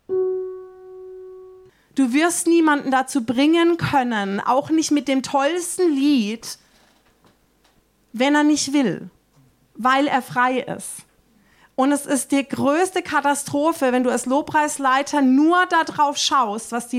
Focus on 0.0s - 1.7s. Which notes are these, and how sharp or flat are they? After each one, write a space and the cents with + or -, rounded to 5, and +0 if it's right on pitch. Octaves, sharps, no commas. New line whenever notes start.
F#4 +10